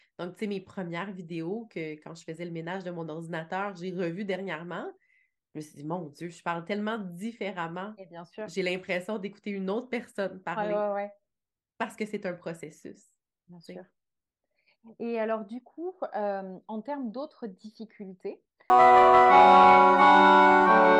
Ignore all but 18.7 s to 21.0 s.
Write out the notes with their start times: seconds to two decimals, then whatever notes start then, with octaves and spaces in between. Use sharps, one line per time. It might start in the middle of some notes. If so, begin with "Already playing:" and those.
Already playing: B3 F#4
18.78 E5
18.96 D5
19.13 E5
19.30 G3 C#4 F#4 F#5
19.97 G3 D4 F#4 F#5
20.66 F#3 A3 D4 G5
20.84 F#5